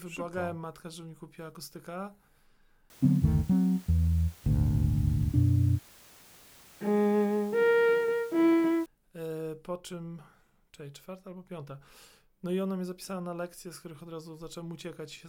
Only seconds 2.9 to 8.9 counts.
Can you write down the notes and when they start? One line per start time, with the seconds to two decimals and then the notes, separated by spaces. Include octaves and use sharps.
3.02 D3 F#3 B3 C4
3.22 F#1 D2 D#3 A3
3.49 F#3 C4
3.88 E2
4.46 D#1 G#1 D2
5.34 F#2 B2 D4
6.82 G#3
7.55 A#4
8.33 E4